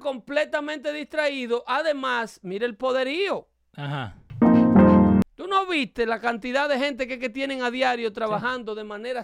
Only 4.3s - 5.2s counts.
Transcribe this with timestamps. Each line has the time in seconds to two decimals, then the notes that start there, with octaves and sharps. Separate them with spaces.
4.42 F3 A#3 C4 D#4
4.75 F2 F3 G3 D#4 C5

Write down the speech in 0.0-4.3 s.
completamente distraídos. Además, mire el poderío. Ajá.